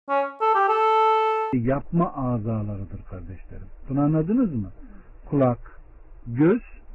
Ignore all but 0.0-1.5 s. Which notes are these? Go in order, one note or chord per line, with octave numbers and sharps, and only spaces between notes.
C#4
A4
G4
A4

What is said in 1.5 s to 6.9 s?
yapma azalarıdır kardeşlerim. Bunu anladınız mı? Kulak, göz,